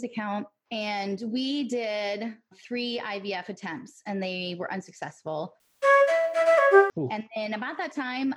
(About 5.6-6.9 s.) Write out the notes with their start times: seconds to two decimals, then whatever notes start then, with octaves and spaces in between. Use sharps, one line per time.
5.83 C#5
6.08 E5
6.34 E5
6.46 E5
6.58 C#5
6.71 G4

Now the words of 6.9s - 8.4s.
Ooh. And then about that time,